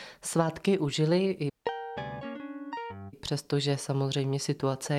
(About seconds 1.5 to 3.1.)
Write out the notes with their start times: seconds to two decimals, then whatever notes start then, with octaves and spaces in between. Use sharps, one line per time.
1.67 A#4 G5
1.97 D2 C3 G3 B3 D5 G#5
2.21 A#3 C#4 C#5
2.35 C#4 D4
2.73 A#4 A#5
2.90 G2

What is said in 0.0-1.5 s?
svátky užili, i